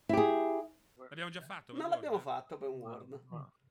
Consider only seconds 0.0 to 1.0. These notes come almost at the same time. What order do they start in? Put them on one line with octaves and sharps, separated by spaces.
E4 G4 G#4